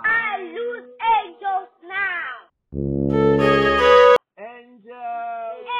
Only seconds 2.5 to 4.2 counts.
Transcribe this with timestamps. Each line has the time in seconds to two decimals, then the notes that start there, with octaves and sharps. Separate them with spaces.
2.74 C#2
3.12 A4
3.41 G#4 C#5 D#5
3.78 B4 C#5 D#6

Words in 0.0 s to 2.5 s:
I lose angels now.